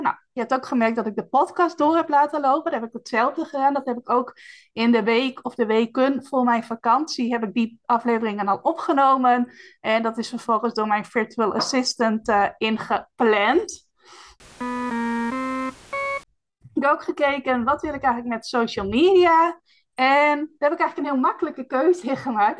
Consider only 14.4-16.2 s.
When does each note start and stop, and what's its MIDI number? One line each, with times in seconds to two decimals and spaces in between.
14.61 14.89 59
14.91 15.30 58
15.32 15.69 60
15.93 16.17 73